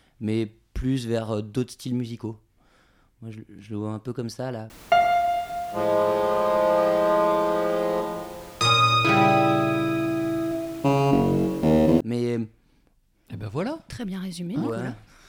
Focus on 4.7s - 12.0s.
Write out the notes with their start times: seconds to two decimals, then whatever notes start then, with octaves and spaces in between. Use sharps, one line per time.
4.92 F5
5.73 A2 F3 G#3
8.61 A#2 C#4 D#6
9.04 C#3 G3 E4
10.84 C#3
11.12 F#1
11.62 D#2
11.87 E2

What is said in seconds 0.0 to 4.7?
mais plus vers d'autres styles musicaux. Moi, je, je le vois un peu comme ça, là.